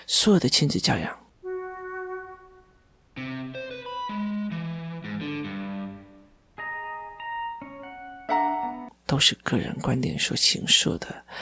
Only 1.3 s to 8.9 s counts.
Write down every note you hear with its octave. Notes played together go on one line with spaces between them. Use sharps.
F#4
C3
C5
B4
B5
G#3
E3
G#2
D3
G2
G#4 D#5 A#5
A#5
C#4
F#5
D4 E5 F#5 A#5
B3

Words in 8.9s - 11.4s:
都是个人观点所形塑的，